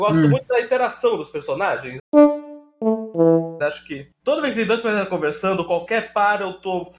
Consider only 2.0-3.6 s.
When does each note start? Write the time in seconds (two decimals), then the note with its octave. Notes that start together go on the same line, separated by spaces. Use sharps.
2.14 D4
2.82 A3
3.15 E3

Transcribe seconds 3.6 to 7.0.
Acho que toda vez que tem dois personagens conversando, qualquer par eu tô